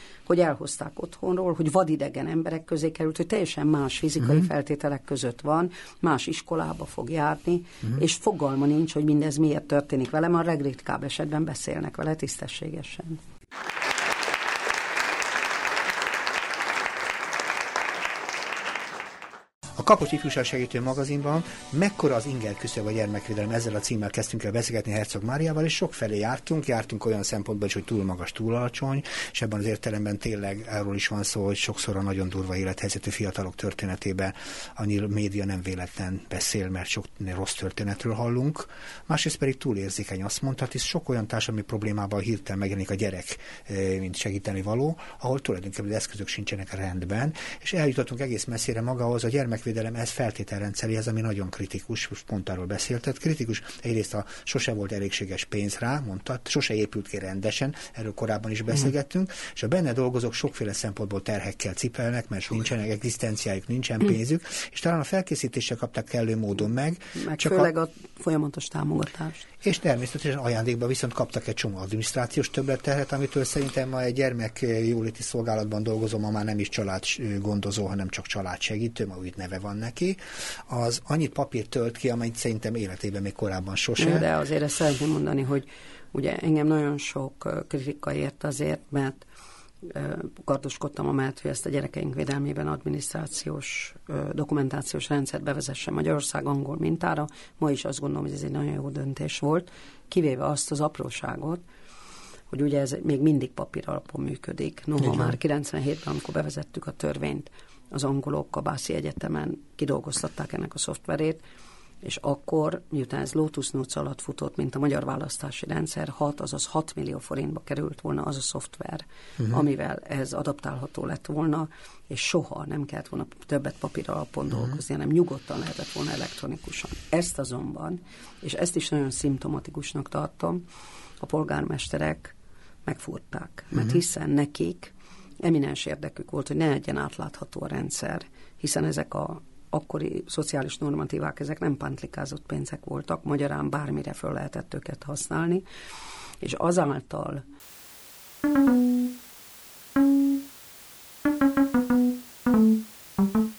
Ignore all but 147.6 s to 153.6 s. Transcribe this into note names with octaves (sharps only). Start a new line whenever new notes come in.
D4
C#4
B3
C#4
D4
C#4
C#4
B3
B3
B3
A3
G3
A3